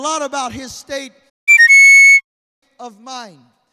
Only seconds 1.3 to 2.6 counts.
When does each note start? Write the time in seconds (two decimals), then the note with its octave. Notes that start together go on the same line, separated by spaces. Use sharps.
1.48 D7
1.59 A#6
1.69 C#7